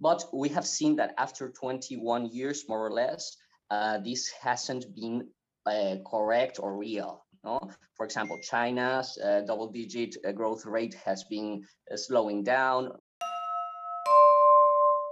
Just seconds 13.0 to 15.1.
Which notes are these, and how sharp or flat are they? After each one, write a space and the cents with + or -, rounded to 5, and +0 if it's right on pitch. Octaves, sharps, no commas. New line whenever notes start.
F5 +0 E6 -30
D5 +0 C6 +0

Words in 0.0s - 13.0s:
But we have seen that after 21 years, more or less, uh, this hasn't been uh, correct or real. No? For example, China's uh, double-digit uh, growth rate has been uh, slowing down.